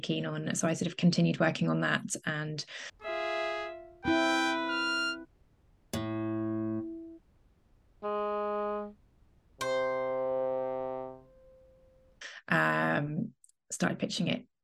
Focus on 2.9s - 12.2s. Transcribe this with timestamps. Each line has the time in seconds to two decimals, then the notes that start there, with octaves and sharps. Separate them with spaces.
3.02 F4 G#4 E5
4.05 C4 E4 B4 G5
4.69 F6
5.93 A2
8.03 G#3
9.61 C3 C5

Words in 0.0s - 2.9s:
keen on. So I sort of continued working on that and